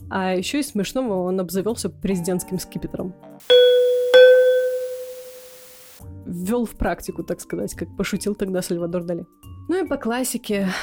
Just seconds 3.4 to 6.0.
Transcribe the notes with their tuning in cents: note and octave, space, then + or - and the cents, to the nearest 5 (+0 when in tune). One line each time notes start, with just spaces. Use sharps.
B4 +5
B4 +45